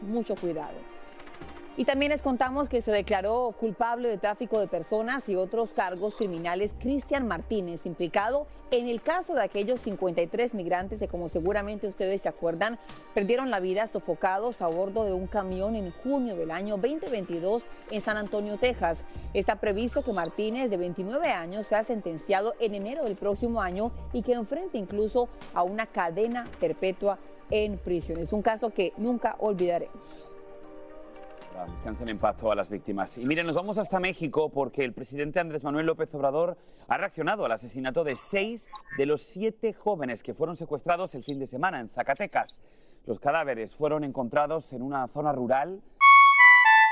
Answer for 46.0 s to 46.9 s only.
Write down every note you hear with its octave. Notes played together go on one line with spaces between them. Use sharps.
C#6
B5
A5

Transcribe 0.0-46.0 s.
Mucho cuidado. Y también les contamos que se declaró culpable de tráfico de personas y otros cargos criminales Cristian Martínez, implicado en el caso de aquellos 53 migrantes que, como seguramente ustedes se acuerdan, perdieron la vida sofocados a bordo de un camión en junio del año 2022 en San Antonio, Texas. Está previsto que Martínez, de 29 años, sea sentenciado en enero del próximo año y que enfrente incluso a una cadena perpetua en prisión. Es un caso que nunca olvidaremos. Descansen en paz todas las víctimas. Y miren, nos vamos hasta México porque el presidente Andrés Manuel López Obrador ha reaccionado al asesinato de seis de los siete jóvenes que fueron secuestrados el fin de semana en Zacatecas. Los cadáveres fueron encontrados en una zona rural,